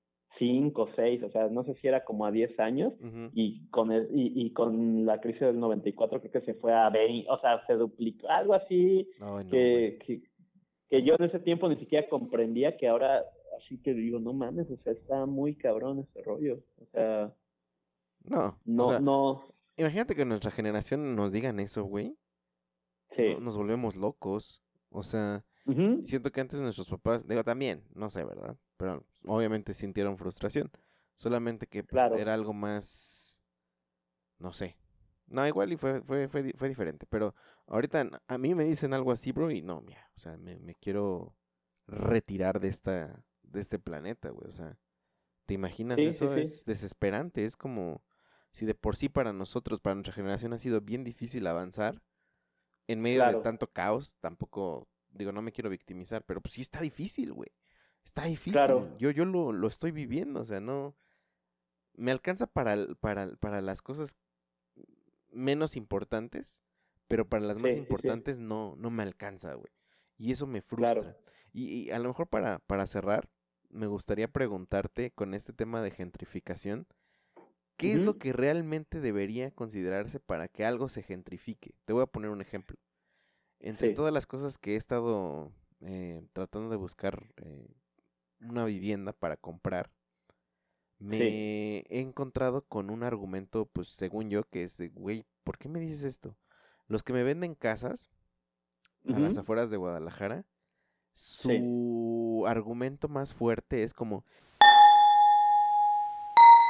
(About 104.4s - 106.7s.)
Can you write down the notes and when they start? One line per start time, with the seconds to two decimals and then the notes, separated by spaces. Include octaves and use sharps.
104.61 G#5
106.37 A#5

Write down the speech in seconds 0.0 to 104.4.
cinco, seis, o sea, no sé si era como a diez años, y con el, y, y, con la crisis del 94 creo que se fue a 20, o sea, se duplicó, algo así, que, que, yo en ese tiempo ni siquiera comprendía que ahora, así que digo, no mames, o sea, está muy cabrón ese rollo, o sea... No, no, no. Imagínate que nuestra generación nos digan eso, güey. Sí. nos volvemos locos, o sea... Siento que antes nuestros papás, digo también, no sé, ¿verdad? pero obviamente sintieron frustración. Solamente que pues, era algo más, no sé. No, igual y fue, fue, fue, fue, diferente. Pero ahorita a mí me dicen algo así, bro, y no, mira, o sea, me, me quiero retirar de esta, de este planeta, güey. O sea, ¿te imaginas eso? Es desesperante, es como si de por sí para nosotros, para nuestra generación ha sido bien difícil avanzar en medio de tanto caos, tampoco, digo, no me quiero victimizar, pero pues sí está difícil, güey. Está difícil. Yo, yo lo, lo, estoy viviendo, o sea, no. Me alcanza para, para, para las cosas menos importantes, pero para las más importantes no, no me alcanza, güey. Y eso me frustra. Y, a lo mejor para, para cerrar, me gustaría preguntarte con este tema de gentrificación, ¿qué es lo que realmente debería considerarse para que algo se gentrifique? Te voy a poner un ejemplo. Entre todas las cosas que he estado eh, tratando de buscar eh, una vivienda para comprar, me he encontrado con un argumento, pues según yo, que es de, güey, ¿por qué me dices esto? Los que me venden casas a las afueras de Guadalajara, su argumento más fuerte es como,